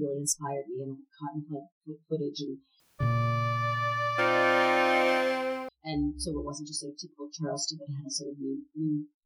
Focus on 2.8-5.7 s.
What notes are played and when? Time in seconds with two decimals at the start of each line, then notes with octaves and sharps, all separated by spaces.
3.00 A#2 C#3 D5
4.19 C4 D#4 F4